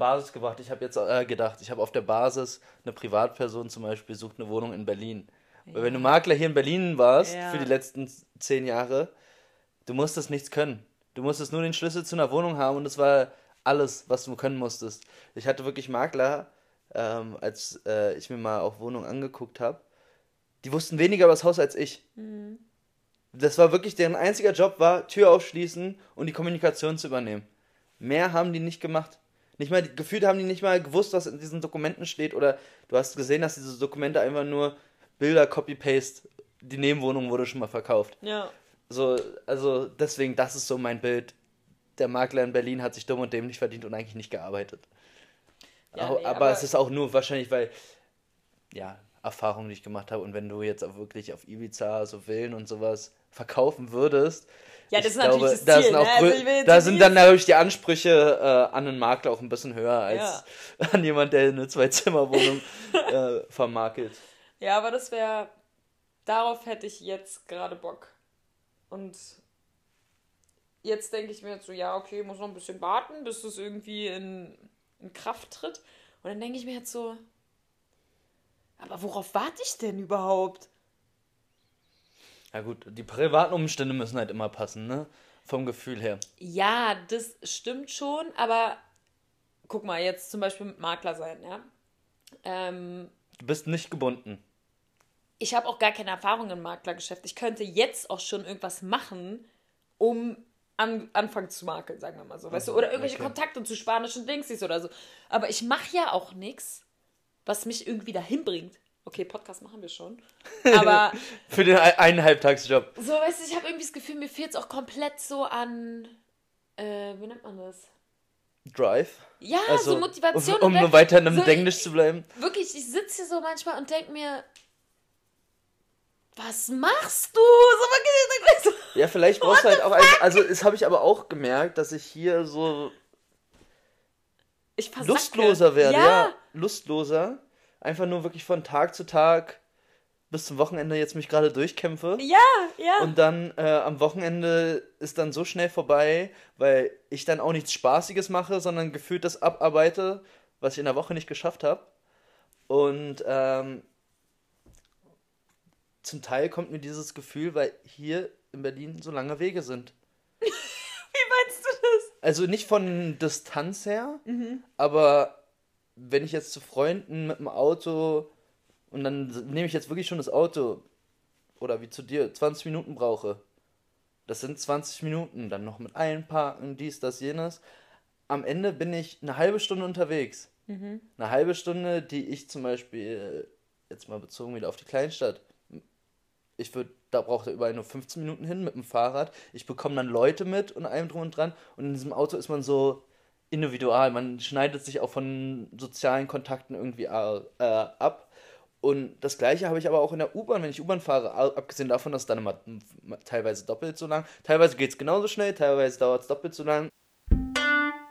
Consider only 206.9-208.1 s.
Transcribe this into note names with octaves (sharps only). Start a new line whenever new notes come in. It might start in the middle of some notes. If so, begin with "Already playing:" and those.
C4
D4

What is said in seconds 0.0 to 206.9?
Basis gebracht. Ich habe jetzt äh, gedacht, ich habe auf der Basis eine Privatperson zum Beispiel sucht eine Wohnung in Berlin. Weil wenn du Makler hier in Berlin warst ja. für die letzten zehn Jahre, du musstest nichts können. Du musstest nur den Schlüssel zu einer Wohnung haben und das war alles, was du können musstest. Ich hatte wirklich Makler, ähm, als äh, ich mir mal auch Wohnungen angeguckt habe, die wussten weniger über das Haus als ich. Mhm. Das war wirklich deren einziger Job war, Tür aufschließen und die Kommunikation zu übernehmen. Mehr haben die nicht gemacht. Nicht mal, gefühlt haben die nicht mal gewusst, was in diesen Dokumenten steht oder du hast gesehen, dass diese Dokumente einfach nur Bilder, Copy-Paste, die Nebenwohnung wurde schon mal verkauft. Ja. So, also deswegen, das ist so mein Bild. Der Makler in Berlin hat sich dumm und dämlich verdient und eigentlich nicht gearbeitet. Ja, aber, nee, aber, aber es ist auch nur wahrscheinlich, weil, ja, Erfahrungen, die ich gemacht habe. Und wenn du jetzt auch wirklich auf Ibiza so Villen und sowas verkaufen würdest, ja, das ist glaube, natürlich das Ziel. Da, sind, ne? also da sind dann natürlich die Ansprüche äh, an einen Makler auch ein bisschen höher als ja. an jemand, der eine Zwei-Zimmer-Wohnung äh, vermakelt. Ja, aber das wäre. Darauf hätte ich jetzt gerade Bock. Und jetzt denke ich mir jetzt so, ja, okay, muss noch ein bisschen warten, bis das irgendwie in, in Kraft tritt. Und dann denke ich mir jetzt so, Aber worauf warte ich denn überhaupt? Ja gut, die privaten Umstände müssen halt immer passen, ne? Vom Gefühl her. Ja, das stimmt schon, aber guck mal, jetzt zum Beispiel mit Makler sein, ja. Ähm, Du bist nicht gebunden. Ich habe auch gar keine Erfahrung im Maklergeschäft. Ich könnte jetzt auch schon irgendwas machen, um an, anfangen zu makeln, sagen wir mal so. Weißt du? Oder irgendwelche okay. Kontakte zu spanischen Dingsies oder so. Aber ich mache ja auch nichts, was mich irgendwie dahin bringt. Okay, Podcast machen wir schon. Aber Für den ein- einen Halbtagsjob. so, weißt du, ich habe irgendwie das Gefühl, mir fehlt es auch komplett so an. Äh, wie nennt man das? Drive. Ja, Also, so Motivation. Um, um weiter in einem so, Englisch zu bleiben. Wirklich, ich sitze hier so manchmal und denke mir, was machst du? So, Ja, vielleicht brauchst du halt auch einfach. Also, das habe ich aber auch gemerkt, dass ich hier so ich lustloser werde. Ja. Ja, lustloser. Einfach nur wirklich von Tag zu Tag bis zum Wochenende jetzt mich gerade durchkämpfe. ja, ja. Und dann äh, am Wochenende ist dann so schnell vorbei, weil ich dann auch nichts Spaßiges mache, sondern gefühlt das abarbeite, was ich in der Woche nicht geschafft habe. Und ähm, zum Teil kommt mir dieses Gefühl, weil hier in Berlin so lange Wege sind. Wie meinst du das? Also nicht von Distanz her, aber wenn ich jetzt zu Freunden mit dem Auto und dann nehme ich jetzt wirklich schon das Auto oder wie zu dir 20 Minuten brauche. Das sind 20 Minuten, dann noch mit einparken, dies, das, jenes. Am Ende bin ich eine halbe Stunde unterwegs. Eine halbe Stunde, die ich zum Beispiel, jetzt mal bezogen wieder auf die Kleinstadt, ich würde, da braucht er überall nur 15 Minuten hin mit dem Fahrrad. Ich bekomme dann Leute mit und allem drum und dran. Und in diesem Auto ist man so individual. Man schneidet sich auch von sozialen Kontakten irgendwie äh, äh, ab. Und das gleiche habe ich aber auch in der U-Bahn, wenn ich U-Bahn fahre, abgesehen davon, dass es dann immer teilweise doppelt so lang, teilweise geht es genauso schnell, teilweise dauert es doppelt so lang,